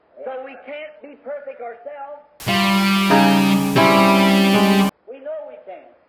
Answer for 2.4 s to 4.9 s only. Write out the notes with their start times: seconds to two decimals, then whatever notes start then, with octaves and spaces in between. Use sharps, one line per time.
2.48 G3 F4
3.10 C#3 D#4 G#4
3.76 G3 C4 C#4 E4
4.54 G#3